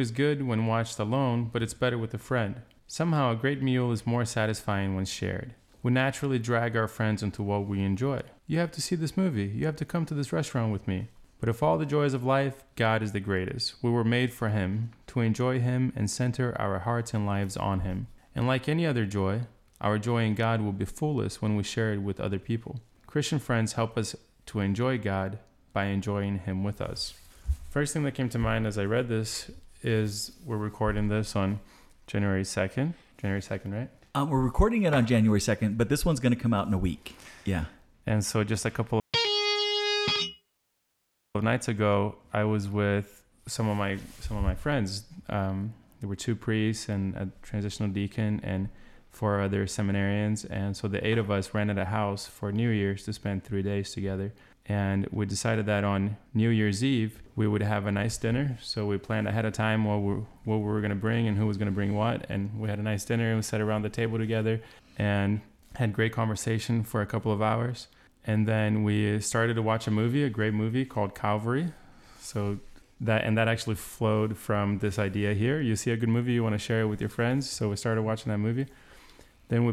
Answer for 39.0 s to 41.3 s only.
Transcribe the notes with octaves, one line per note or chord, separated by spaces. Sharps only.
A#4
G#4
G#4